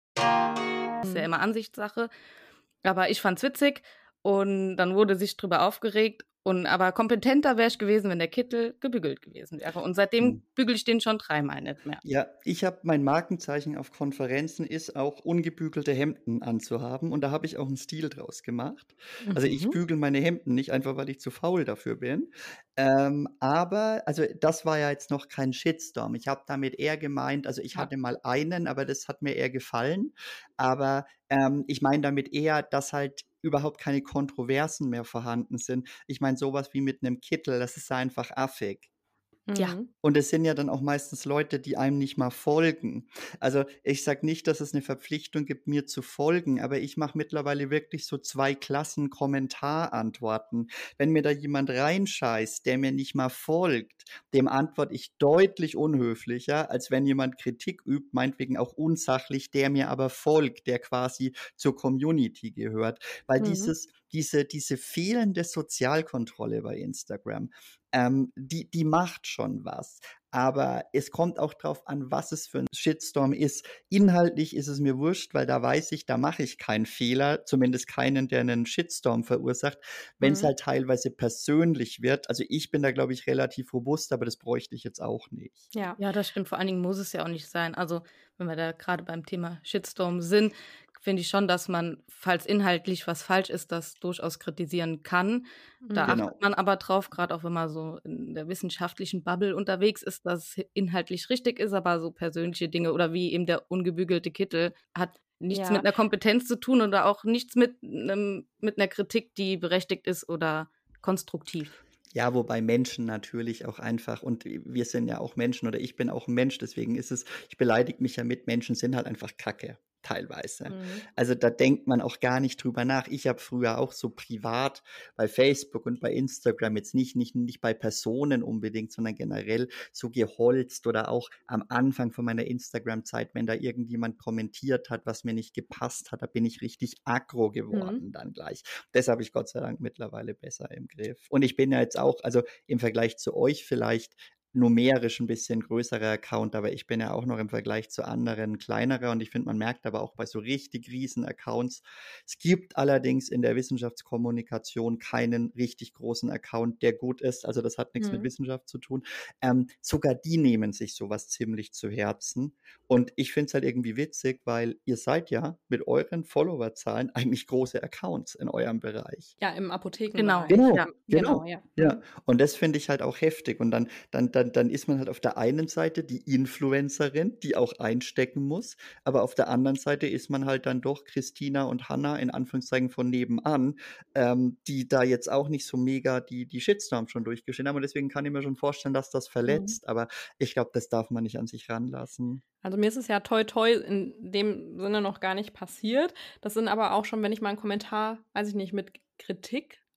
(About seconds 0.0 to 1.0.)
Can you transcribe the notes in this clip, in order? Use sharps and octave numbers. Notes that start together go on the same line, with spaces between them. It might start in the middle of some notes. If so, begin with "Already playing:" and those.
D#3 G3 A#3 F4 G4
F#4 G#4